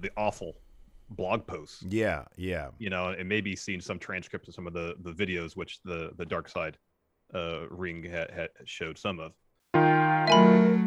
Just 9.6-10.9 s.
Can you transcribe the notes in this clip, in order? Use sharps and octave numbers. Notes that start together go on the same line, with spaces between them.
D#3 F4 G5
F#3 A3 A#4 E5 G#5 B5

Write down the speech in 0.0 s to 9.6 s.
the awful blog posts. yeah, yeah. You know, and maybe seen some transcripts of some of the the videos which the the dark side uh, ring had, had showed some of.